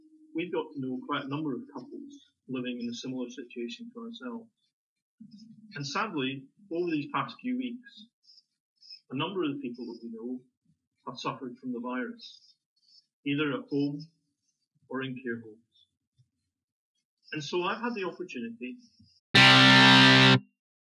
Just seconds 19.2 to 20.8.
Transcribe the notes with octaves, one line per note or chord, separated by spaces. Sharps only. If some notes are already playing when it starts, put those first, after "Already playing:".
C3 G3